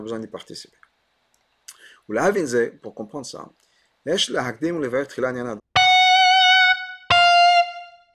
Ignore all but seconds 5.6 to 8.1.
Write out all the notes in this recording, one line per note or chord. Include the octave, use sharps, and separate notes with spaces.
F#5
F5